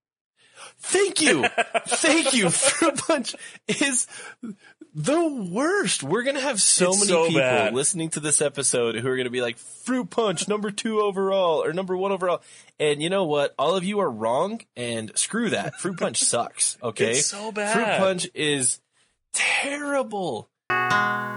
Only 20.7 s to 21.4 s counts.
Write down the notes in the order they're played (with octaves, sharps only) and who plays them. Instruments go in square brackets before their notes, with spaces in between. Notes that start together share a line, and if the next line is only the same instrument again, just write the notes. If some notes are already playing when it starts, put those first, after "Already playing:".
Already playing: [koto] B2 F#4 G#4
G#3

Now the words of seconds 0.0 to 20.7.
Thank you. Thank you. Fruit Punch is the worst. We're going to have so It's many so people bad. listening to this episode who are going to be like, Fruit Punch, number two overall or number one overall. And you know what? All of you are wrong and screw that. Fruit Punch sucks. Okay. It's so bad. Fruit Punch is terrible.